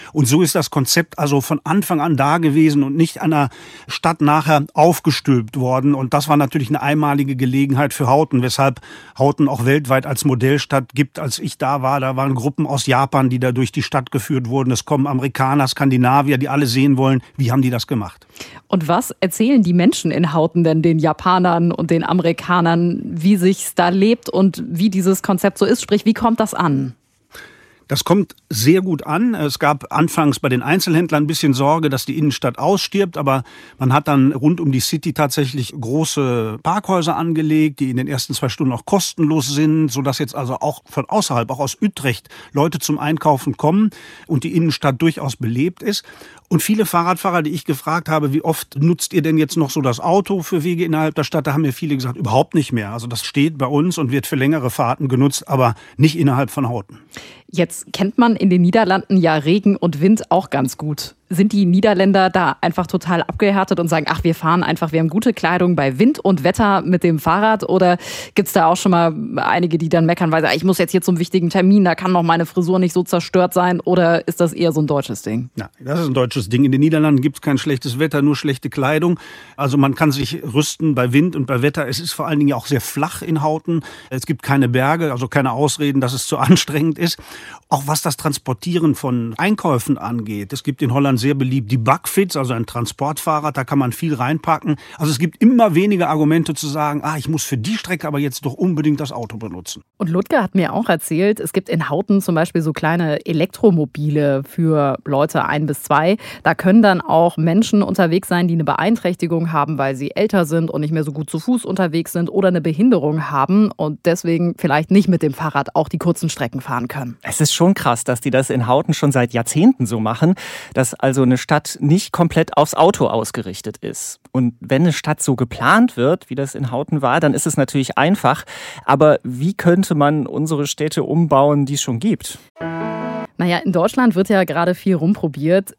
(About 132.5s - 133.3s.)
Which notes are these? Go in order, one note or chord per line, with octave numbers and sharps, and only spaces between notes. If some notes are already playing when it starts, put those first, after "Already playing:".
E3 E4
A3
B3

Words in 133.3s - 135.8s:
Naja, in Deutschland wird ja gerade viel rumprobiert.